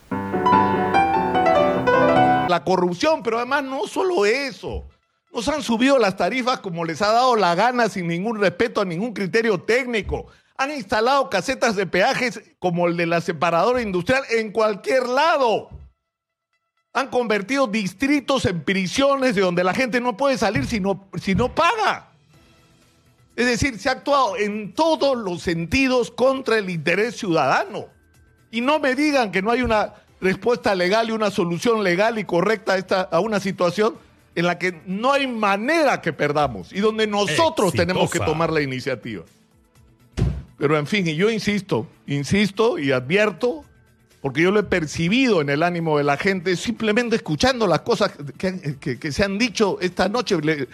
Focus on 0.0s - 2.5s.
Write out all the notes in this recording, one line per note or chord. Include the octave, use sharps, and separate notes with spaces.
G2
D3 F#3
B5
G2 A5
D3 F#3
E2 G5
C3 F#3 A5
E2 F#5
E5
C3 F#3 D5
C2
B4
C3 E3 C5
D5
E5
C2 F#5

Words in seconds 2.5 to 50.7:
la corrupción, pero además no solo eso, nos han subido las tarifas como les ha dado la gana sin ningún respeto a ningún criterio técnico. Han instalado casetas de peajes como el de la separadora industrial en cualquier lado. Han convertido distritos en prisiones de donde la gente no puede salir si no, si no paga. Es decir, se ha actuado en todos los sentidos contra el interés ciudadano. Y no me digan que no hay una respuesta legal y una solución legal y correcta a, esta, a una situación en la que no hay manera que perdamos y donde nosotros tenemos que tomar la iniciativa. Pero en fin, y yo insisto, insisto y advierto, porque yo lo he percibido en el ánimo de la gente, simplemente escuchando las cosas que, se han dicho esta noche.